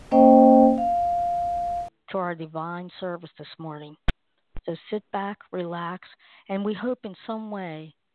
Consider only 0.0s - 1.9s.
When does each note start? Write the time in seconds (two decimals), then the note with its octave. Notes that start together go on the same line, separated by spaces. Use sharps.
0.11 A#3 C#4 C5 D#5 G5
0.78 F5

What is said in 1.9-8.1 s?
to our divine service this morning. So sit back, relax, and we hope in some way